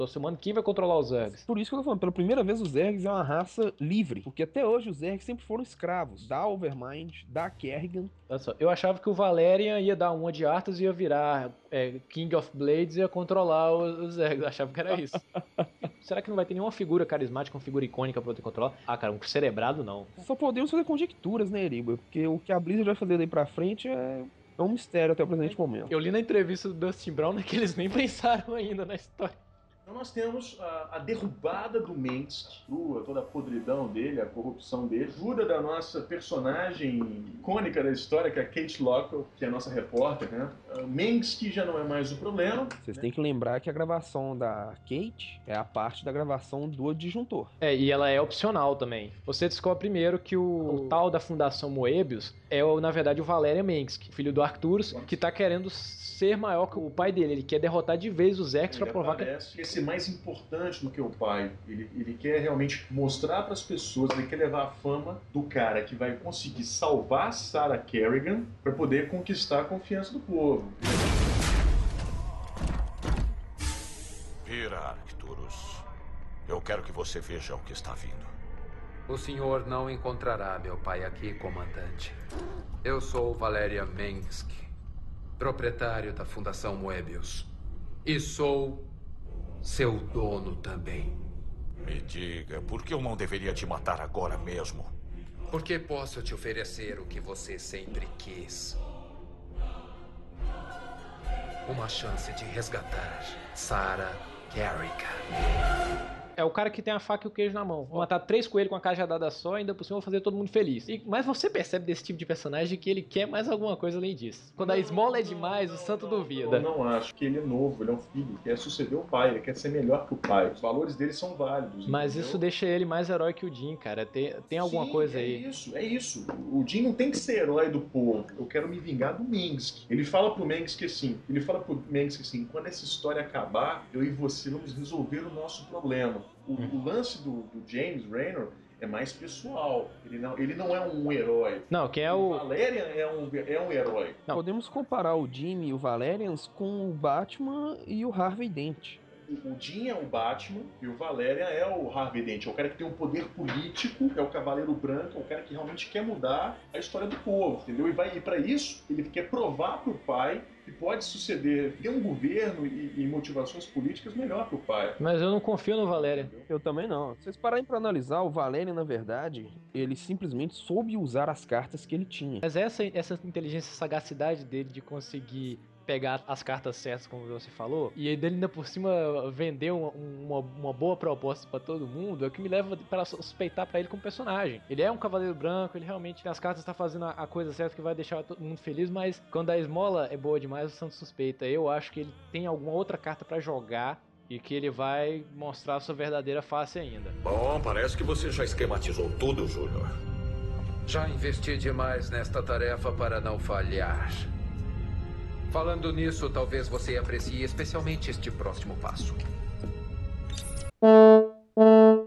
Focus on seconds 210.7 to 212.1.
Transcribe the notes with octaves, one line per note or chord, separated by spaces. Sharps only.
A3
A3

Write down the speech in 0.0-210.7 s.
a ser humano, quem vai controlar os Zergs? Por isso que eu tô falando, pela primeira vez os Zergs é uma raça livre. Porque até hoje os Zergs sempre foram escravos da Overmind, da Kerrigan. Olha só, eu achava que o Valerian ia dar uma de Arthas e ia virar é, King of Blades ia controlar os, os Zergs, eu achava que era isso. Será que não vai ter nenhuma figura carismática, uma figura icônica pra poder controlar? Ah, cara, um cerebrado não. Só podemos fazer conjecturas, né, Eriba? Porque o que a Blizzard vai fazer daí pra frente é, é um mistério até o presente momento. Eu li na entrevista do Dustin Brown né, que eles nem pensaram ainda na história. Então nós temos a, a derrubada do Mensk, crua, toda a podridão dele, a corrupção dele. Ajuda da nossa personagem icônica da história, que é a Kate Locke, que é a nossa repórter, né? Uh, Mensk já não é mais o problema. Vocês têm que lembrar que a gravação da Kate é a parte da gravação do disjuntor. É, e ela é opcional também. Você descobre primeiro que o, o tal da Fundação Moebius é, na verdade, o Valerian Mensk, filho do Arcturus, que tá querendo ser maior que o pai dele. Ele quer derrotar de vez os Zergs pra provar que... aparece. Ser mais importante do que o pai. Ele, ele quer realmente mostrar para as pessoas, ele quer levar a fama do cara que vai conseguir salvar Sarah Kerrigan para poder conquistar a confiança do povo. Vira, Arcturus. Eu quero que você veja o que está vindo. O senhor não encontrará meu pai aqui, comandante. Eu sou Valeria Mensky, proprietário da Fundação Moebius. E sou seu dono também. Me diga, por que eu não deveria te matar agora mesmo? Porque posso te oferecer o que você sempre quis. Uma chance de resgatar Sarah Kerrigan. É o cara que tem a faca e o queijo na mão. Vou matar três coelhos com uma cajadada só, ainda por cima vou fazer todo mundo feliz. E, mas você percebe desse tipo de personagem que ele quer mais alguma coisa além disso. Quando a esmola é demais, o santo duvida. Eu não acho que ele é novo, ele é um filho, quer suceder o pai, ele quer ser melhor que o pai. Os valores dele são válidos. Mas entendeu? isso deixa ele mais herói que o Jim, cara. Tem, tem alguma Sim, coisa é aí. isso, é isso. O Jim não tem que ser herói do povo. Eu quero me vingar do Mengsk. Ele fala pro Mengsk assim, ele fala pro Mengsk assim, quando essa história acabar, eu e você vamos resolver o nosso problema. O, o lance do, do James Raynor é mais pessoal. Ele não, ele não é um herói. Não, quem é O o. Valerian é um, é um herói. Podemos comparar o Jimmy e o Valerians com o Batman e o Harvey Dent. O o Jim é o Batman e o Valerian é o Harvey Dent. É o cara que tem um poder político, é o Cavaleiro Branco, é o cara que realmente quer mudar a história do povo, entendeu? E vai e para isso ele quer provar pro pai que pode suceder, ter um governo e, e motivações políticas melhor pro pai. Mas eu não confio no Valéria. Eu também não. Se vocês pararem pra analisar, o Valerian, na verdade, ele simplesmente soube usar as cartas que ele tinha. Mas essa, essa inteligência, essa sagacidade dele de conseguir pegar as cartas certas, como você falou, e aí dele ainda por cima vender uma, uma, uma boa proposta pra todo mundo, é o que me leva para suspeitar pra ele como personagem. Ele é um cavaleiro branco, ele realmente as cartas tá fazendo a, a coisa certa que vai deixar todo mundo feliz, mas quando a esmola é boa demais, o santo suspeita. Eu acho que ele tem alguma outra carta pra jogar e que ele vai mostrar a sua verdadeira face ainda. Bom, parece que você já esquematizou tudo, Júnior. Já investi demais nesta tarefa para não falhar. Falando nisso, talvez você aprecie especialmente este próximo passo.